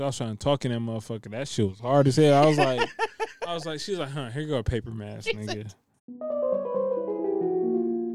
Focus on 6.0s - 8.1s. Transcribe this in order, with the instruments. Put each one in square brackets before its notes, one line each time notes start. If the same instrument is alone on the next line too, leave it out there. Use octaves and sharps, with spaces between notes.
[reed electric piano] B3
D#5
B3 D5
C5
G3 C#5
B4
G3 C5
B4
E4
G#4
E4
G4
F3 F#4
A#3
F4
A#3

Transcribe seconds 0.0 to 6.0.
I was trying to talk in that motherfucker. That shit was hard as hell. I was like, I was like, she's like, huh? Here go a paper mask, nigga.